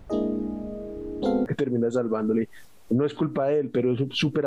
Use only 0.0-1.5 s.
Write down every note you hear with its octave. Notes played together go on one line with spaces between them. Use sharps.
G#3 A#3 D4 E4 G#4 D#5
G#3 B3 C4 F#4 A4 F5